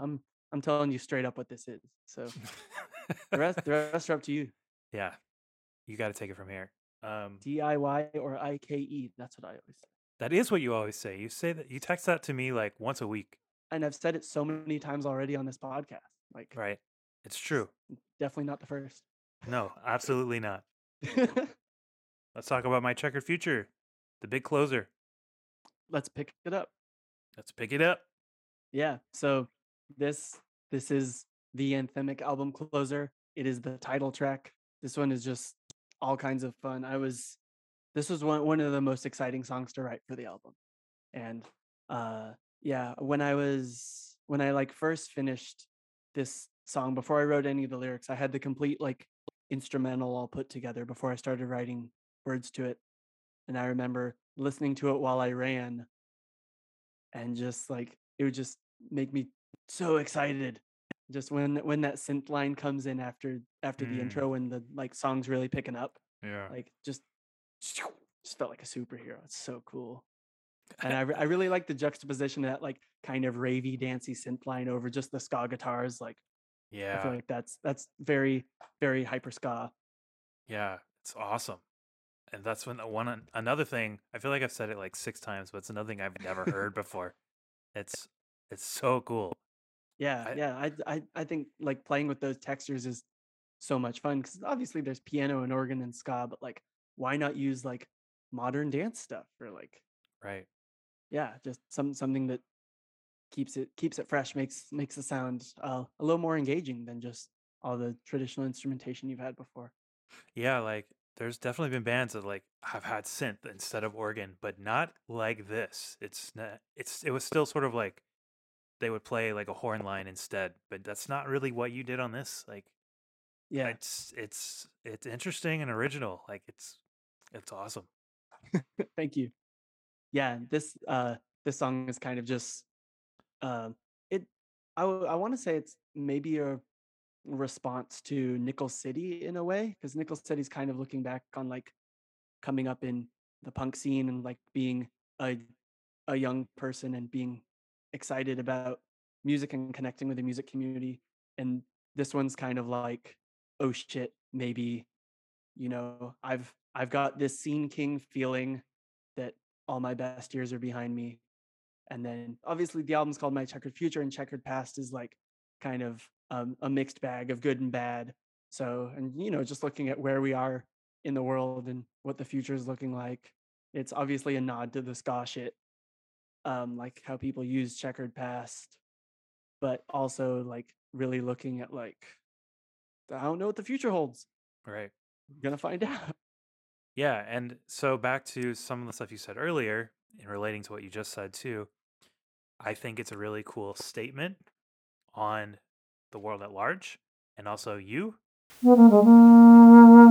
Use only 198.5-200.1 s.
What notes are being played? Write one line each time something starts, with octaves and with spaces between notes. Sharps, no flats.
B3
A#3
G#3
A#3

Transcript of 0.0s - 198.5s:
I'm I'm telling you straight up what this is. So the rest the rest are up to you. yeah. You got to take it from here. Um DIY or IKE. That's what I always say. that is what you always say. You say that you text that to me like once a week, And I've said it so many times already on this podcast. Like, right? It's true. definitely not the first. No, absolutely not. Let's talk about my checkered future. The big closer. Let's pick it up. Let's pick it up. Yeah. So this this is the anthemic album closer. It is the title track. This one is just all kinds of fun. I was this was one one of the most exciting songs to write for the album. And uh yeah, when I was when I like first finished this song before I wrote any of the lyrics, I had the complete like instrumental all put together before I started writing words to it. And I remember listening to it while I ran and just like it would just make me so excited just when when that synth line comes in after after the Mm. intro when the like song's really picking up Yeah. like just just felt like a superhero it's so cool and I, I really like the juxtaposition of that like kind of ravey dancey synth line over just the ska guitars like yeah i feel like that's that's very very hyper ska Yeah. It's awesome. And that's when the one another thing, I feel like I've said it like 6 times, but it's another thing I've never heard before. It's it's so cool. Yeah I- yeah I, I i think like playing with those textures is so much fun because obviously there's piano and organ and ska but like why not use like modern dance stuff or like Right. yeah just some something that keeps it keeps it fresh makes makes the sound uh, a little more engaging than just all the traditional instrumentation you've had before Yeah, like there's definitely been bands that like have had synth instead of organ, but not like this. It's not it's it was still sort of like they would play like a horn line instead, but that's not really what you did on this. Like yeah it's it's it's interesting and original. Like it's it's awesome. thank you yeah this uh this song is kind of just um it i, w- I want to say it's maybe a response to nickel city in a way because nickel city's kind of looking back on like coming up in the punk scene and like being a a young person and being excited about music and connecting with the music community and this one's kind of like oh shit maybe you know i've i've got this scene king feeling that all my best years are behind me and then obviously the album's called my checkered future and checkered past is like kind of um, a mixed bag of good and bad so and you know just looking at where we are in the world and what the future is looking like it's obviously a nod to the ska shit um like how people use checkered past but also like really looking at like i don't know what the future holds Right. We're gonna find out Yeah, and so back to some of the stuff you said earlier in relating to what you just said too. I think it's a really cool statement on the world at large and also you